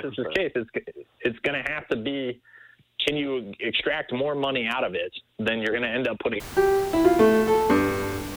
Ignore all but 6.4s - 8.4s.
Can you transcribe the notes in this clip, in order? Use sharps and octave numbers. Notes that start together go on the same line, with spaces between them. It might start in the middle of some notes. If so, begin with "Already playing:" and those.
G4
E4
F4
A3
A4
G2